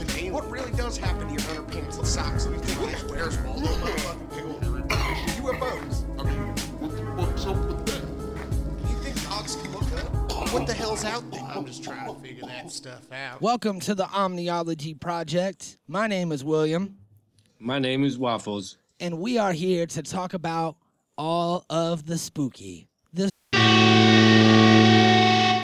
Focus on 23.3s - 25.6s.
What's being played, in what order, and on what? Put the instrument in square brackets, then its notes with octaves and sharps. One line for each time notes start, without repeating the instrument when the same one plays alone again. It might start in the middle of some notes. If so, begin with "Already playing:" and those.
[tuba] A2 [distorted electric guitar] F#4 G4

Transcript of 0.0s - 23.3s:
in aliens? What really does happen to your underpants and socks and you think he just wears them all those motherfucking big UFOs? I mean, what, what's up with that? You think dogs can look up? What the hell's out there? I'm just trying to figure that stuff out. Welcome to the Omniology Project. My name is William, My name is Waffles. and we are here to talk about all of the spooky, the